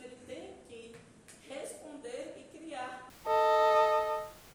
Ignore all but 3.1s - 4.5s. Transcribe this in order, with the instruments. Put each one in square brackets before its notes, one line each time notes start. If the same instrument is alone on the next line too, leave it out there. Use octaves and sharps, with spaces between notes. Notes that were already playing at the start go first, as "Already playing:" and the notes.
[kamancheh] A4 D#5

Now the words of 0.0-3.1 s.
ele tem que responder e criar